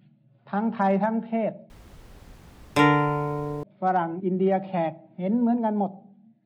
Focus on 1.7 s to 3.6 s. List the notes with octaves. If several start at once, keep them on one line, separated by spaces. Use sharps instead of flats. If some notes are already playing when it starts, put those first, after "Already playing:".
D3 A#4